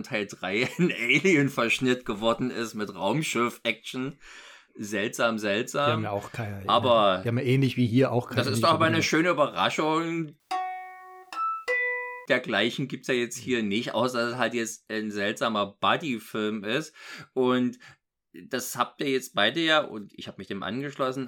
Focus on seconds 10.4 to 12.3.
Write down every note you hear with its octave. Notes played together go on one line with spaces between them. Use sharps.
F#4
E6
B4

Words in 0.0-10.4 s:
Teil 3 ein Alien-Verschnitt geworden ist mit Raumschiff-Action. Seltsam, seltsam. Die haben ja auch keine. Aber. Die haben ja ähnlich wie hier auch keine. Das ist doch aber eine schöne Überraschung.